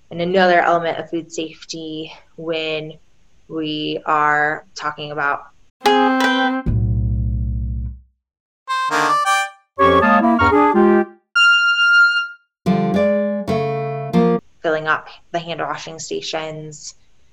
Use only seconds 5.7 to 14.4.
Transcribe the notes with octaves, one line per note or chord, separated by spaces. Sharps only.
C4 G#4
B4 G5
B1 A2
C5
D3 D#3 A#3
D5
D5 G5
F2 F3 C#4 G4 C#5 C#6
G#3 A#3 C#5 F5 A5 D#6
A#3 E4
E2 G2 A#5 C#6 F6
D4 G#4
G#3 F4 G4
F6
D3 F3 G3
G#3 D5
C#3 A3
F3 A#3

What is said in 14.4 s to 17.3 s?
filling up the hand washing stations